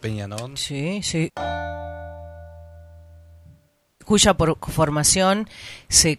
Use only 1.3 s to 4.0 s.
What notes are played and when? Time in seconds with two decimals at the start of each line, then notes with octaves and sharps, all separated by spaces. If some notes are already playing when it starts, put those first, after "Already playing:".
1.37 E2 D4 F5 F#5 A5